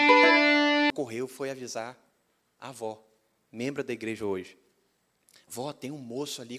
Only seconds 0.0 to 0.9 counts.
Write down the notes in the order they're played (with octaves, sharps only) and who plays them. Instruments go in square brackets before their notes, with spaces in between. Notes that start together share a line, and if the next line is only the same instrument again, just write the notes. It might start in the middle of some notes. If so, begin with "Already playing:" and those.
Already playing: [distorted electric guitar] D4
[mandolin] B4
E4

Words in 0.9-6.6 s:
correu, foi avisar a avó, membro da igreja hoje. Vó, tem um moço ali